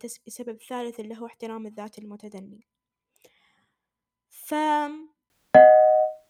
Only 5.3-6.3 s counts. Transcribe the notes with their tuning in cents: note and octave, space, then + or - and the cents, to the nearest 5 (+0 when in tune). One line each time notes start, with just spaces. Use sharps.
D#5 +0 F#5 +0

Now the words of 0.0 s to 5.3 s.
السبب الثالث اللي هو احترام الذات المتدني، ف